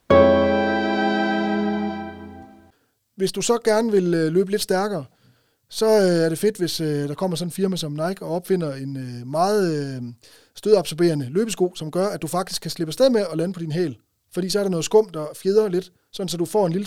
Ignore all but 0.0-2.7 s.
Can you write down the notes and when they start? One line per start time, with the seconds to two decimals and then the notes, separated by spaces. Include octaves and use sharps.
0.10 F2 G#3 E4 C#5 G5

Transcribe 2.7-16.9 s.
Hvis du så gerne vil øh, løbe lidt stærkere, så øh, er det fedt, hvis øh, der kommer sådan en firma som Nike og opfinder en øh, meget øh, stødabsorberende løbesko, som gør, at du faktisk kan slippe afsted med at lande på din hæl. Fordi så er der noget skum, der fjeder lidt, sådan så du får en lille